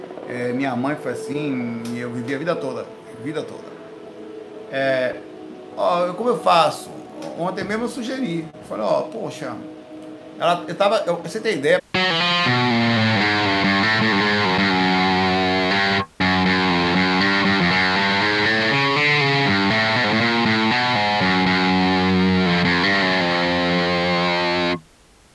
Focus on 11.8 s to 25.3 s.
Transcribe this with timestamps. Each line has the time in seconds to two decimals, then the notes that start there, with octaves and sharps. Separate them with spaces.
11.95 F#3
12.10 E3
12.20 F3
12.46 B2
12.71 A#2
12.96 A2
13.16 G2
13.21 G#2
13.46 G2
13.64 G2
13.83 A2
14.01 A2
14.12 G2
14.20 G#2
14.45 F#2
14.58 G2
14.70 F#2
15.70 G2
16.21 F#2
16.46 F#2
16.70 F2
16.95 F#2
17.20 G2
17.45 G2
17.61 F2
17.71 F#2
17.96 G2
18.21 G#2
18.46 A2
18.71 C#3
18.96 D3
19.21 C#3
19.46 G2
19.70 A2
19.96 B2
20.04 G#2
20.13 A2
20.21 A#2
20.46 A2
20.71 B2
20.96 G#2
21.21 F#2
21.46 F#2
22.46 F2
22.65 F2
22.83 G2
23.02 F#2
23.21 F2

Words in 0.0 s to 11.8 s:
É, minha mãe foi assim, e eu vivi a vida toda, vida toda. É, ó, como eu faço? Ontem mesmo eu sugeri, falei, ó, poxa, ela, eu tava, eu, você tem ideia?